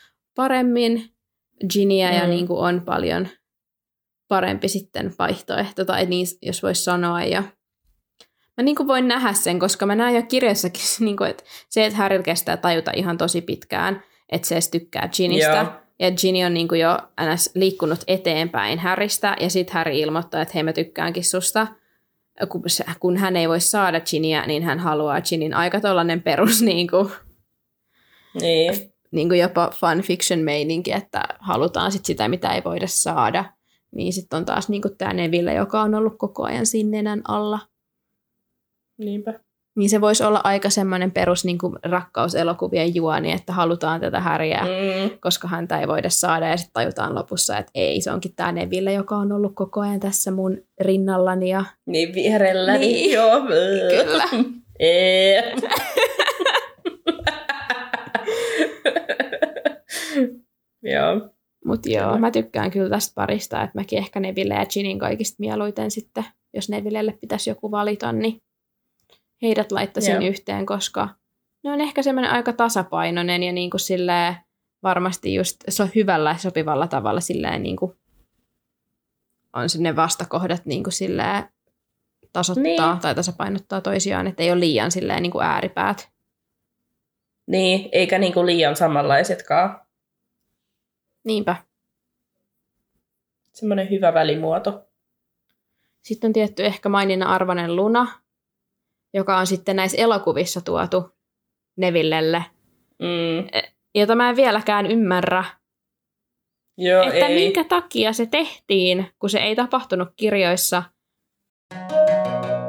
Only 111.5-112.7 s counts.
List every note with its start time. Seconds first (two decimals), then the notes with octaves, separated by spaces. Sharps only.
111.71 F#3
111.89 D#4
112.07 F#3
112.25 B2
112.43 B2